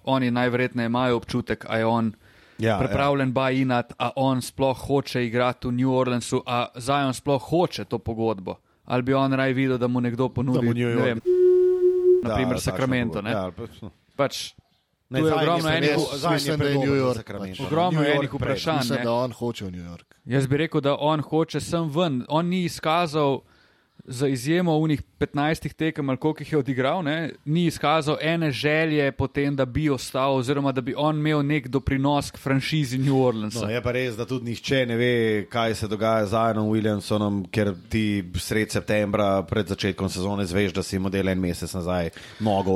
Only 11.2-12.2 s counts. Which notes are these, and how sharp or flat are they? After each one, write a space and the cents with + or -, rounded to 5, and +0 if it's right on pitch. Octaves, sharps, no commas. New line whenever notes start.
F#4 -30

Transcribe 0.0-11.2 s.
Oni najverjetneje imajo občutek, a je on Ja, pripravljen bajinati, a on sploh hoče igrati v New Orleansu, a Zion sploh hoče to pogodbo. Ali bi on raj videl, da mu nekdo Da ponudi, mu New ne York vem,